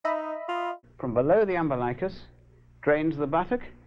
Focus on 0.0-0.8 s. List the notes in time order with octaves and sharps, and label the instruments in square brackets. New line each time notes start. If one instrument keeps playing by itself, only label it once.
[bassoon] D#4 [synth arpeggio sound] D#5 E5 B5
[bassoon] F4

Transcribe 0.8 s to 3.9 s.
from below the umbilicus, drains the buttock,